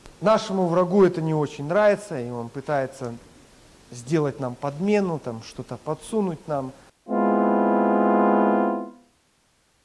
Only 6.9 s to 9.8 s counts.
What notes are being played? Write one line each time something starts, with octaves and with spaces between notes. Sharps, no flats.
G#3 B3 C4 E4 F4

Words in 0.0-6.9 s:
нашему врагу это не очень нравится, и он пытается сделать нам подмену, там, что-то подсунуть нам,